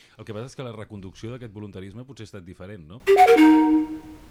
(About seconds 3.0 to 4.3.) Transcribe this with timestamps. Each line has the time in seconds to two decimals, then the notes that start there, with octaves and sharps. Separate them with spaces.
3.07 G4
3.17 F#5
3.27 A#4
3.37 D#4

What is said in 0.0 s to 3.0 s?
El que passa és que la reconducció d'aquest voluntarisme potser ha estat diferent, no?